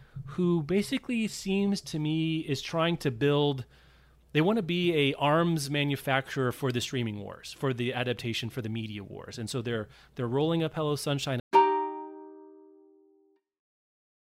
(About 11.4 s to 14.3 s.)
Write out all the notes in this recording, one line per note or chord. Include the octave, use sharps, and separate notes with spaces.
D#4 G4 G5 A#5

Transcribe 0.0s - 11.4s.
who basically seems to me is trying to build they want to be a arms manufacturer for the streaming wars, for the adaptation for the media wars. And so they're they're rolling up Hello Sunshine.